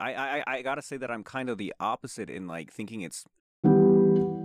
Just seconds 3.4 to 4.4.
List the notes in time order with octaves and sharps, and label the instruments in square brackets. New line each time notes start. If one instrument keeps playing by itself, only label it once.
[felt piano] E3 G3 B3 G4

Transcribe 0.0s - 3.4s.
I, I I gotta say that I'm kind of the opposite in like thinking it's